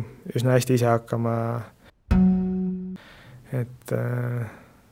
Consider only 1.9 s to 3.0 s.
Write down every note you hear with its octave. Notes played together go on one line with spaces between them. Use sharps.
F#3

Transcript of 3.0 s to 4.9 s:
et äh,,